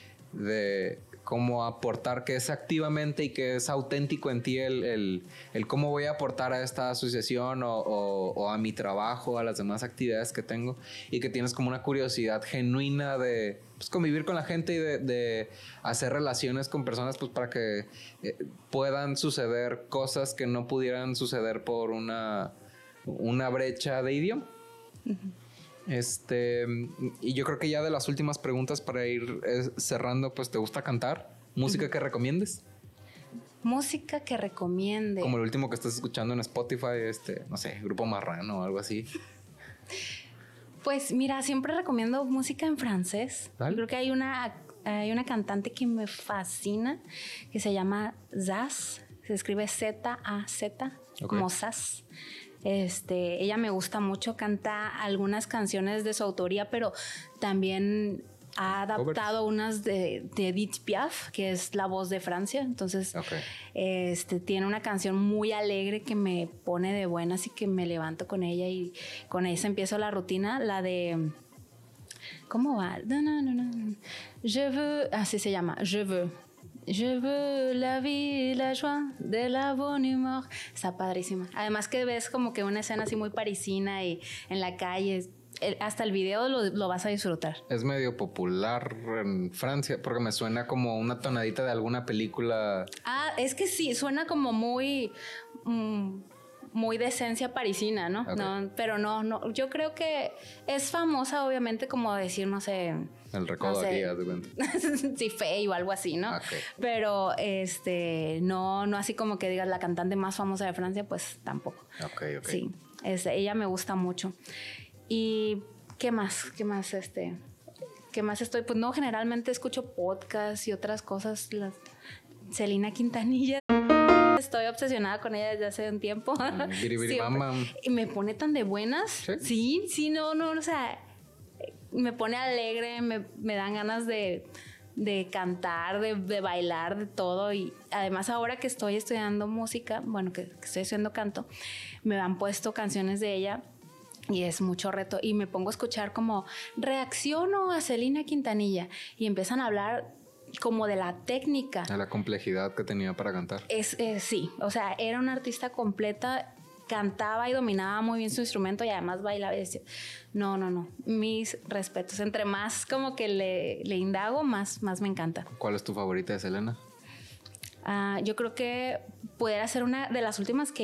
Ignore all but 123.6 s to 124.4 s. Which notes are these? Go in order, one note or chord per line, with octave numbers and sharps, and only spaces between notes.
A#3
D#4
F4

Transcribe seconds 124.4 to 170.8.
estoy obsesionada con ella desde hace un tiempo. Mm, y me pone tan de buenas. ¿Sí? sí, no, no, o sea, me pone alegre, me, dan ganas de, cantar, de, bailar, de todo. Y además ahora que estoy estudiando música, bueno, que, que estoy haciendo canto, me han puesto canciones de ella y es mucho reto. Y me pongo a escuchar como reacciono a Celina Quintanilla y empiezan a hablar como de la técnica. A la complejidad que tenía para cantar. Es, eh, sí, o sea, era una artista completa, cantaba y dominaba muy bien su instrumento y además bailaba y decía, no, no, no, mis respetos. Entre más como que le, le indago, más, más me encanta. ¿Cuál es tu favorita de Selena? Ah, yo creo que pudiera ser una de las últimas que